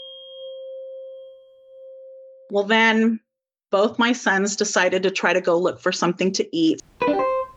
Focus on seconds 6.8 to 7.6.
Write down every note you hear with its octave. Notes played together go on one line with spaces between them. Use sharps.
B4
D4
G4
C5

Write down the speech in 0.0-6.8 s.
Well, then both my sons decided to try to go look for something to eat.